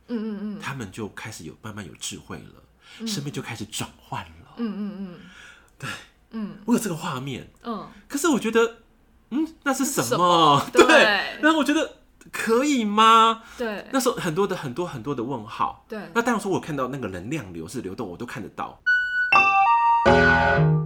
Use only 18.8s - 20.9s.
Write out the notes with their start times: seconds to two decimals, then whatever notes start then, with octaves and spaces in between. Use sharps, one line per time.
18.86 F#6
19.32 G5 D6 E7
19.66 A#5
20.06 B1 E2 F#6
20.57 D#3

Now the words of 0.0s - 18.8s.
嗯嗯嗯，他们就开始有慢慢有智慧了，嗯、生命就开始转换了。嗯嗯嗯，对，嗯，我有这个画面。嗯，可是我觉得。嗯，那是什么？对，对，然后我觉得可以吗？对，那时候很多的很多很多的问号。对，那当然说，我看到那个能量流是流动，我都看得到。